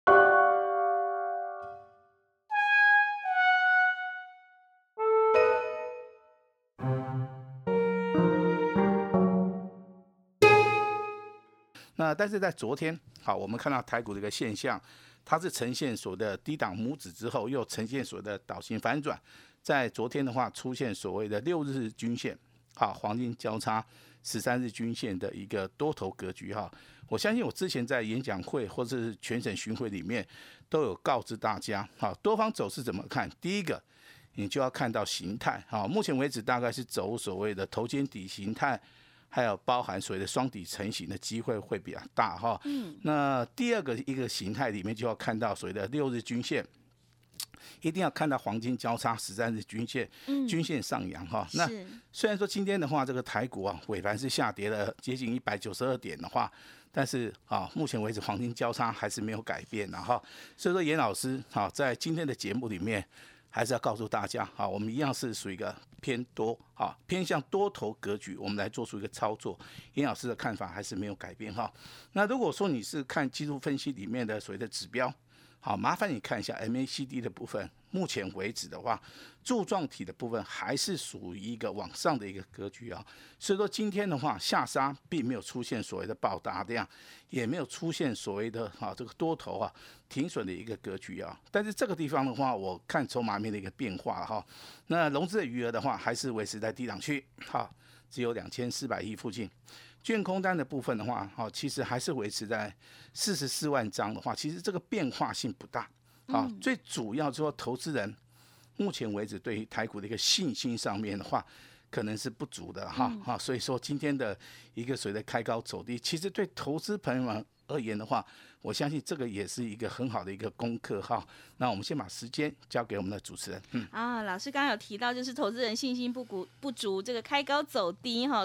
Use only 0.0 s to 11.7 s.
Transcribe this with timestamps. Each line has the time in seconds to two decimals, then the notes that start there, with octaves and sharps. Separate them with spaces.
0.07 G4 D5 F5 F#5 C#6 F#6
2.51 G#5
3.25 F#5
4.99 A4
5.34 B4 D#5 D#7
6.78 C3
7.67 F#3 A#4
8.15 F3 D#4
8.76 G3 G4
9.14 F#3
10.42 G#4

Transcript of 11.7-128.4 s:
那但是在昨天，好，我们看到台股的一个现象。它是呈现所谓的低档拇指之后，又呈现所谓的倒型反转，在昨天的话出现所谓的六日均线，好黄金交叉十三日均线的一个多头格局哈。我相信我之前在演讲会或者是全省巡回里面都有告知大家，好多方走势怎么看？第一个，你就要看到形态，好，目前为止大概是走所谓的头肩底形态。还有包含所谓的双底成型的机会会比较大哈。嗯。那第二个一个形态里面就要看到所谓的六日均线，一定要看到黄金交叉十三日均线，均线上扬哈。那虽然说今天的话，这个台股啊尾盘是下跌了接近一百九十二点的话，但是啊目前为止黄金交叉还是没有改变的哈。所以说严老师啊在今天的节目里面。还是要告诉大家，哈，我们一样是属于一个偏多，哈，偏向多头格局，我们来做出一个操作。严老师的看法还是没有改变，哈。那如果说你是看技术分析里面的所谓的指标。好，麻烦你看一下 MACD 的部分。目前为止的话，柱状体的部分还是属于一个往上的一个格局啊。所以说今天的话，下杀并没有出现所谓的爆大量，也没有出现所谓的哈这个多头啊停损的一个格局啊。但是这个地方的话，我看筹码面的一个变化哈，那融资的余额的话，还是维持在低档区，哈，只有两千四百亿附近。券空单的部分的话，哈，其实还是维持在四十四万张的话，其实这个变化性不大。好，最主要说投资人目前为止对于台股的一个信心上面的话，可能是不足的哈。哈，所以说今天的一个随着开高走低，其实对投资朋友们而言的话。我相信这个也是一个很好的一个功课哈。那我们先把时间交给我们的主持人。嗯啊，老师刚刚有提到，就是投资人信心不足不足，这个开高走低哈。